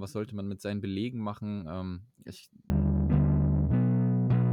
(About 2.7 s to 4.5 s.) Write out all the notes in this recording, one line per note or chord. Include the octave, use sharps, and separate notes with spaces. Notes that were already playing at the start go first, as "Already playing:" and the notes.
Already playing: D#2 D3 G3 B3
D#2 D3 G3 B3
B2 F#3 B3
B2 F#3 B3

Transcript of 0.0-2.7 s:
Was sollte man mit seinen Belegen machen? Ähm, ich